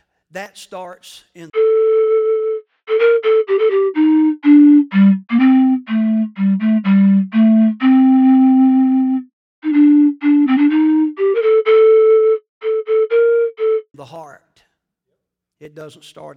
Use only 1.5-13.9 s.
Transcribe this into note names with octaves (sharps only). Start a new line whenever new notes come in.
A4
A4
A#4
A4
G4
A4
G4
D#4
D4
G3
A#3
C4
A3
G3
A3
G3
A3
C4
D#4
D4
D4
C4
D4
D#4
G4
A#4
A4
A4
A4
A4
A#4
A4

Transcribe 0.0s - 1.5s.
That starts in